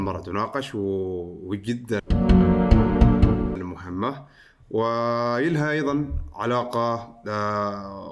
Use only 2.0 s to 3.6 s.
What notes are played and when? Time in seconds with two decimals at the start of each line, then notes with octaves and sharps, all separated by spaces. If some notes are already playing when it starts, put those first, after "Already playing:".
2.10 F2 D3 F#3 A#3
2.29 F#2
2.40 F2
2.71 A2
3.01 A#2
3.22 A2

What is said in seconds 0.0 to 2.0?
مرة تناقش وجدا